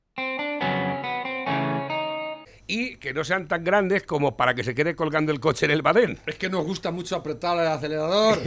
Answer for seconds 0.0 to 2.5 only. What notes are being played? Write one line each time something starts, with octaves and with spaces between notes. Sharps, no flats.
C4
D4
F2 C#3 F#3 B3 C#4
B3
C4
C#3 E3 A3 C#4
D#4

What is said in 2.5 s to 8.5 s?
Y que no sean tan grandes como para que se quede colgando el coche en el badén. Es que nos gusta mucho apretar el acelerador.